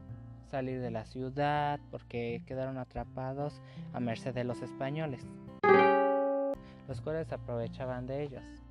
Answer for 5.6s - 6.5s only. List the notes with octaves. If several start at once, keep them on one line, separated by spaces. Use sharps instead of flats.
G#4
G4
C#4
G5